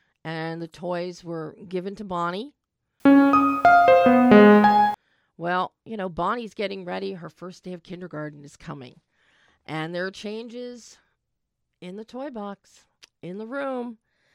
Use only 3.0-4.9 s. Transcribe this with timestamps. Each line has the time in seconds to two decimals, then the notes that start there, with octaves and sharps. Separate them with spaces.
3.05 C#4
3.33 D#6
3.65 F5
3.88 C5
4.06 B3
4.31 G#3
4.64 G#5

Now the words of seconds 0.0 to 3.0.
and the toys were given to Bonnie.